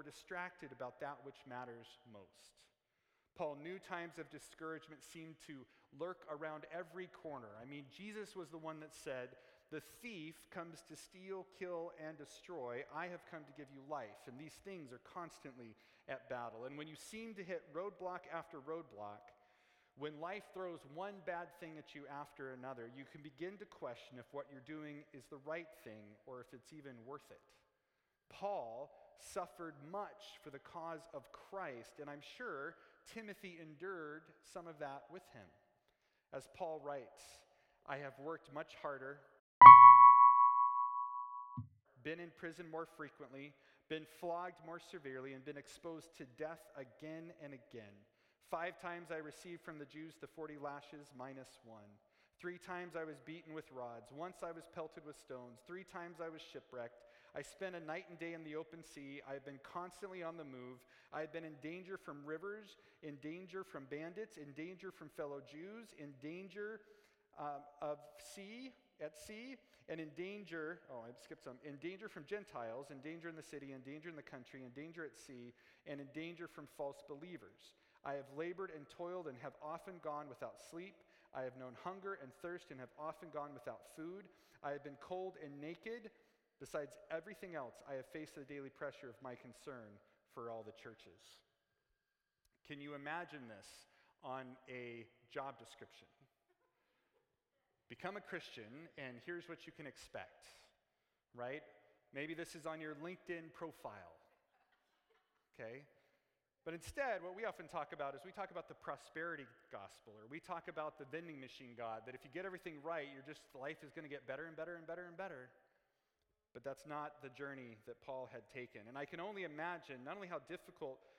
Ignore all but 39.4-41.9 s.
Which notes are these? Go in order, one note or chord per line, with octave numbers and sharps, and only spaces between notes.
B5 C#6